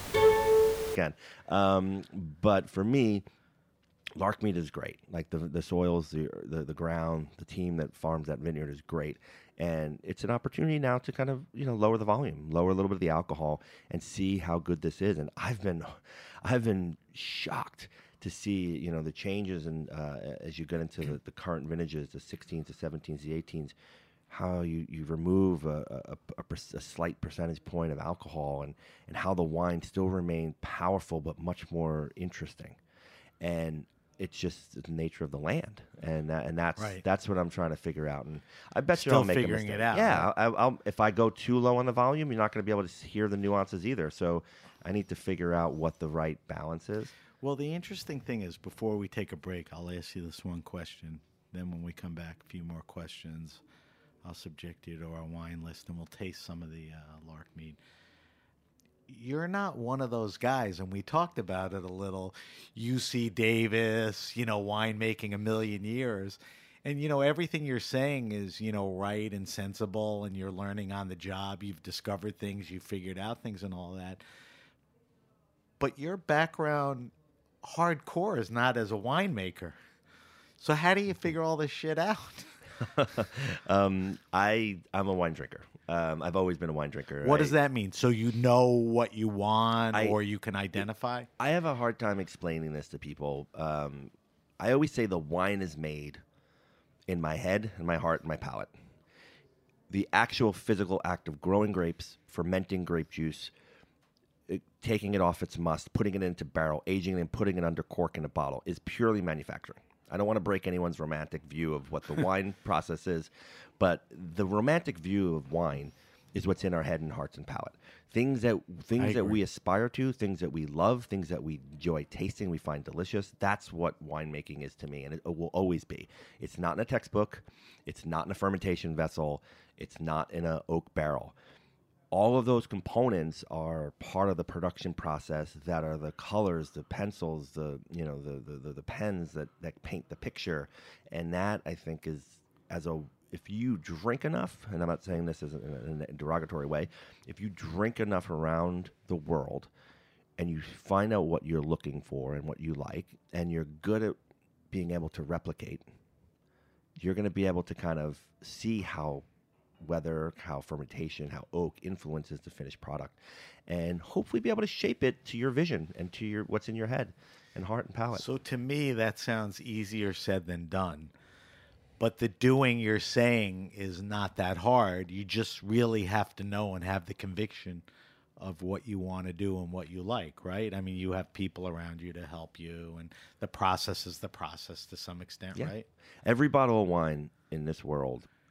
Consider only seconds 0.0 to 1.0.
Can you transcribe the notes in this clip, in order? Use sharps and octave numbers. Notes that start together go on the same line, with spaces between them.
A4 C#5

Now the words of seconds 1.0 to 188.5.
can. Um, but for me, Larkmead is great. Like the the soils, the, the the ground, the team that farms that vineyard is great, and it's an opportunity now to kind of you know lower the volume, lower a little bit of the alcohol, and see how good this is. And I've been, I've been shocked to see you know the changes and uh, as you get into the, the current vintages, the 16s, the 17s, the 18s, how you, you remove a, a, a, a slight percentage point of alcohol and, and how the wine still remain powerful but much more interesting. And it's just the nature of the land, and that, and that's Right. that's what I'm trying to figure out. And I bet you Still I'll make figuring it out, Yeah, I, I'll, if I go too low on the volume, you're not going to be able to hear the nuances either. So I need to figure out what the right balance is. Well, the interesting thing is, before we take a break, I'll ask you this one question. Then, when we come back, a few more questions. I'll subject you to our wine list, and we'll taste some of the uh, Larkmead. You're not one of those guys, and we talked about it a little. UC Davis, you know, winemaking a million years. And, you know, everything you're saying is, you know, right and sensible, and you're learning on the job. You've discovered things, you've figured out things, and all that but your background hardcore is not as a winemaker. So how do you figure all this shit out? um, I I'm a wine drinker. Um, I've always been a wine drinker. What I- does that mean? So you know what you want I- or you can identify? I have a hard time explaining this to people. Um, I always say the wine is made in my head and my heart and my palate. The actual physical act of growing grapes, fermenting grape juice, it- taking it off its must, putting it into barrel, aging it, and putting it under cork in a bottle is purely manufacturing. I don't want to break anyone's romantic view of what the wine process is, but the romantic view of wine is what's in our head and hearts and palate. Things that things that we aspire to, things that we love, things that we enjoy tasting, we find delicious. That's what winemaking is to me, and it will always be. It's not in a textbook. It's not in a fermentation vessel. It's not in a oak barrel all of those components are part of the production process that are the colors the pencils the you know the the, the, the pens that, that paint the picture. And that i think is as a if you drink enough and i'm not saying this as a, in a derogatory way if you drink enough around the world and you find out what you're looking for and what you like and you're good at being able to replicate you're going to be able to kind of see how weather, how fermentation, how oak influences the finished product, and hopefully be able to shape it to your vision and to your what's in your head and heart and palate. So to me that sounds easier said than done. But the doing you're saying is not that hard. You just really have to know and have the conviction of what you want to do and what you like, right? I mean, you have people around you to help you, and the process is the process to some extent, Yeah. right? Every bottle of wine in this world